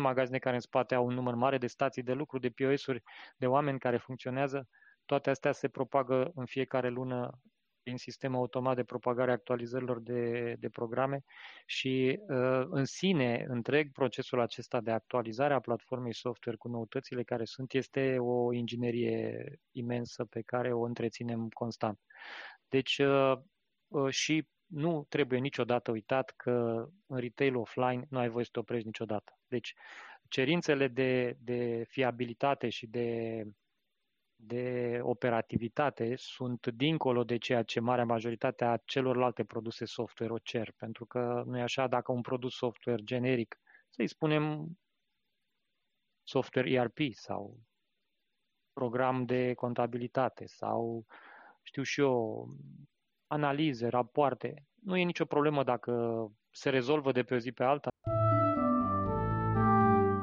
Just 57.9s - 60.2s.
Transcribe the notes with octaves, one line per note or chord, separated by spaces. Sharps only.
A2 E5
D4
B3 D5
G2
A1 A4
A2
A3 G4
G2